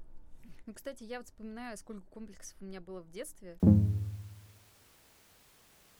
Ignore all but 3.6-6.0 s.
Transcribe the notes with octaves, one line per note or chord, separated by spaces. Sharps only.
F2 G#2